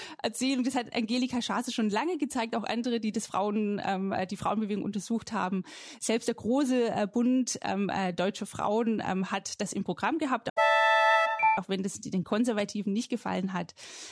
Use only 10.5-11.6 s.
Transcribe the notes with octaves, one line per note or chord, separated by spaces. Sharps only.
D5 E5 A5
A5 D7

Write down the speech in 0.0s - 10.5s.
Erzählung. Das hat Angelika Schaase schon lange gezeigt, auch andere, die das Frauen, ähm, die Frauenbewegung untersucht haben. Selbst der große äh, Bund ähm, äh, deutsche Frauen ähm, hat das im Programm gehabt,